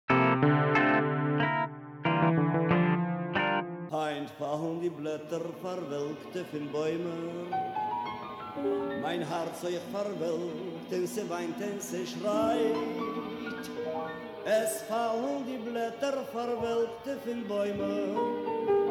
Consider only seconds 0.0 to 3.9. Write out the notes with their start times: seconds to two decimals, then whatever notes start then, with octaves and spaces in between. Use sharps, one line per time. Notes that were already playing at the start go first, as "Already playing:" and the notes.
0.10 C3 F3 A#3 E4 A4
0.42 D3
0.75 A3 C4 F4 A4
1.40 A#3 E4 A#4
2.05 D3 E3 G3 A#3 F4 A#4
2.22 E3
2.37 D3
2.54 E3
2.71 D3 F3 G3 D4
3.35 G3 D4 F4 A#4